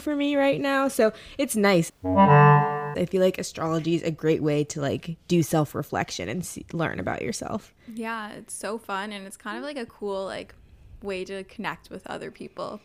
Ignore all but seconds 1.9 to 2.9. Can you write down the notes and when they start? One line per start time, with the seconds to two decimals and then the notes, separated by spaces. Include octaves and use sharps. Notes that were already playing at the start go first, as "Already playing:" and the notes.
2.04 F#2
2.15 G3
2.27 D3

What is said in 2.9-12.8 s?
I feel like astrology is a great way to like do self reflection and see, learn about yourself. Yeah, it's so fun. And it's kind of like a cool, like, way to connect with other people.